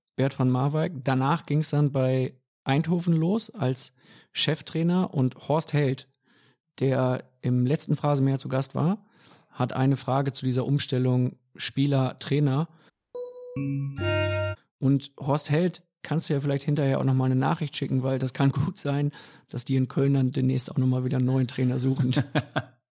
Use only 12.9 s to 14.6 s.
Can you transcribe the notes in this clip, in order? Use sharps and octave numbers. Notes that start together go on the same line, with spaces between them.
B4
C#3
G2 D#4 F4 F6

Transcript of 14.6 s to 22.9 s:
Und Horst Held kannst du ja vielleicht hinterher auch nochmal eine Nachricht schicken, weil das kann gut sein, dass die in Köln dann demnächst auch nochmal wieder einen neuen Trainer suchen.